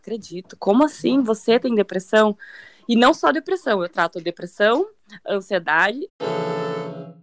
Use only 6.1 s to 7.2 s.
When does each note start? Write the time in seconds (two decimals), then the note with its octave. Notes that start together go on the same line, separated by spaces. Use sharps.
6.20 A#1 F#2 C#3 E3 A4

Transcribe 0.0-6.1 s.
acredito. Como assim você tem depressão? E não só depressão, eu trato depressão, ansiedade